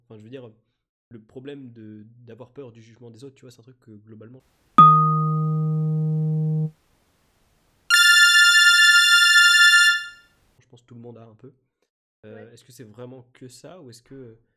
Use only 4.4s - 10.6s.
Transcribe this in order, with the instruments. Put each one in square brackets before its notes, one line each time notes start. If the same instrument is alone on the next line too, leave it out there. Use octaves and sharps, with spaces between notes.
[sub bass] D#3 [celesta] D#6
[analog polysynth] F6 A6